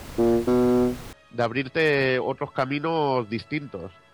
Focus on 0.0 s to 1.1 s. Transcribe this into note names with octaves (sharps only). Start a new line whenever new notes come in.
A#2
B2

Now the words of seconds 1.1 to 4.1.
de abrirte otros caminos distintos.